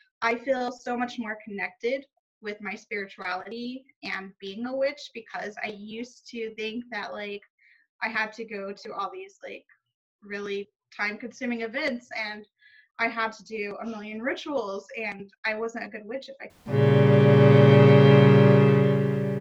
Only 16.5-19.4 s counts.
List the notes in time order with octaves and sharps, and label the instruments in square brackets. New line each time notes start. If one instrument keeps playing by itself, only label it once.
[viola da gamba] A#2 C#3 G3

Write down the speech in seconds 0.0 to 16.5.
I feel so much more connected with my spirituality and being a witch because I used to think that like I had to go to all these like really time consuming events and I had to do a million rituals and I wasn't a good witch if I